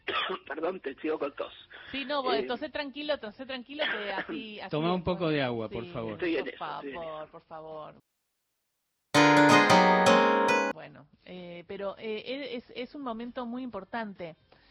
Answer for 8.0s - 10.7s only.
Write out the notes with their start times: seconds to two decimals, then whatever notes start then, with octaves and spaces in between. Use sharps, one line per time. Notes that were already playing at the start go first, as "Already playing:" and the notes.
9.14 D3 F4 G#4 A#4 B4
9.37 D4
9.49 G#3 B3 F4 G#4 C5 D#5
9.69 F#3 A#3 B3 D#4 G4 G#4
10.06 G#3 A#3 C4 C#4
10.48 B4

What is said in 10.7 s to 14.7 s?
Bueno, eh, pero eh, es, es un momento muy importante